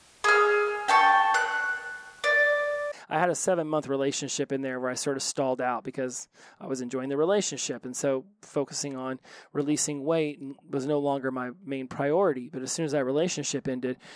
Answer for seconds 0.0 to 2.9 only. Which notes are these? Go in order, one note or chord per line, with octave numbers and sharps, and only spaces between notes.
G#4 F6
G5 A5 C#6
F#6
D5